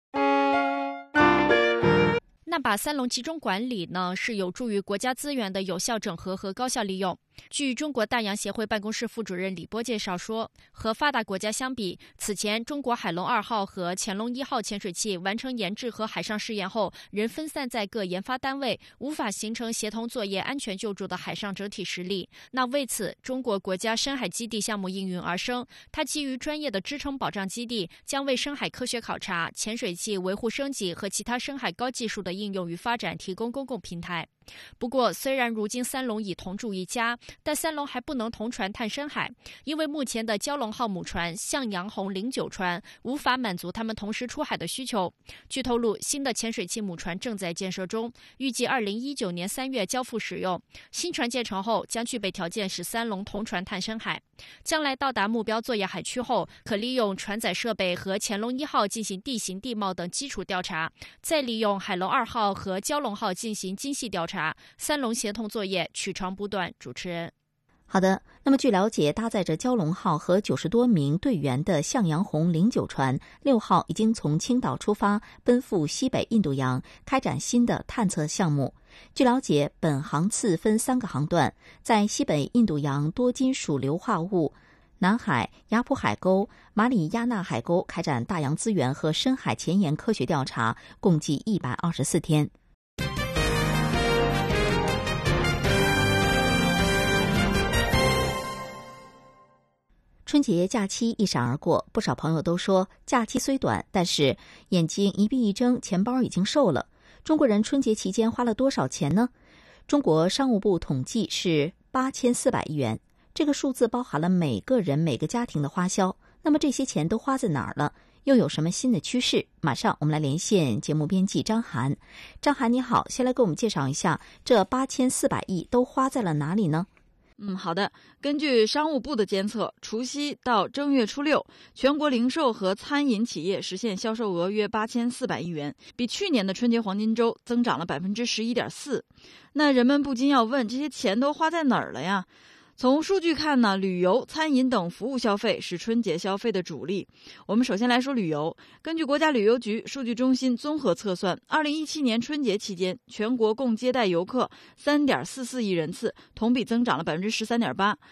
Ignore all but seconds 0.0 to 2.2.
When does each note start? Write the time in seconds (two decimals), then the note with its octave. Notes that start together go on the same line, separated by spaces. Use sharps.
0.16 C#4 G#4
0.53 F5
1.15 C2 D4 F4 D6 F#6
1.49 A#3 F4 D5 G#6
1.82 D#1 G2 F3 A#4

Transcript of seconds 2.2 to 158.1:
那把三龙集中管理呢，是有助于国家资源的有效整合和高效利用。据中国大洋协会办公室副主任李波介绍说，和发达国家相比，此前中国海龙二号和潜龙一号潜水器完成研制和海上试验后，仍分散在各研发单位，无法形成协同作业、安全救助的海上整体实力。那为此，中国国家深海基地项目应运而生，它基于专业的支撑保障基地，将为深海科学考察、潜水器维护升级和其他深海高技术的应用与发展提供公共平台。不过，虽然如今三龙已同住一家，但三龙还不能同船探深海，因为目前的蛟龙号母船向阳红零九船无法满足他们同时出海的需求。据透露，新的潜水器母船正在建设中，预计二零一九年三月交付使用。新船建成后，将具备条件使三龙同船探深海。将来到达目标作业海区后，可利用船载设备和潜龙一号进行地形地貌等基础调查，再利用海龙二号和蛟龙号进行精细调查，查三龙协同作业，取长补短。主持人，好的。那么据了解，搭载着蛟龙号和九十多名队员的向阳红零九船六号已经从青岛出发，奔赴西北印度洋，开展新的探测项目。据了解，本航次分三个航段，在西北印度洋多金属硫化物、南海、雅普海沟、马里亚纳海沟开展大洋资源和深海前沿科学调查，共计一百二十四天。春节假期一闪而过，不少朋友都说，假期虽短，但是眼睛一闭一睁，钱包已经瘦了。中国人春节期间花了多少钱呢？中国商务部统计是八千四百亿元，这个数字包含了每个人每个家庭的花销。那么这些钱都花在哪儿了？又有什么新的趋势？马上我们来连线节目编辑张涵。张涵你好，先来给我们介绍一下这八千四百亿都花在了哪里呢？嗯，好的。根据商务部的监测，除夕到正月初六，全国零售和餐饮企业实现销售额约八千四百亿元，比去年的春节黄金周增长了百分之十一点四。那人们不禁要问：这些钱都花在哪儿了呀？从数据看呢，旅游、餐饮等服务消费是春节消费的主力。我们首先来说旅游。根据国家旅游局数据中心综合测算，二零一七年春节期间，全国共接待游客三点四四亿人次，同比增长了百分之十三点八，